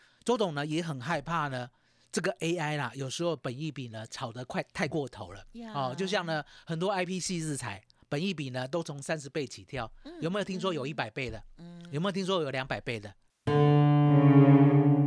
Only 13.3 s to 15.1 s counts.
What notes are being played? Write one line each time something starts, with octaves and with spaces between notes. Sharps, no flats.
D3
C#3